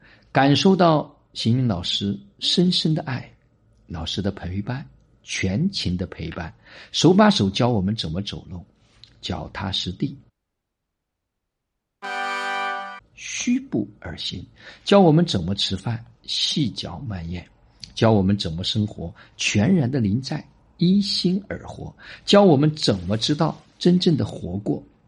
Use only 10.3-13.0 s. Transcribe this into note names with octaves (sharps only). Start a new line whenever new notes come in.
G3 B3 F#5 G5 B5 D6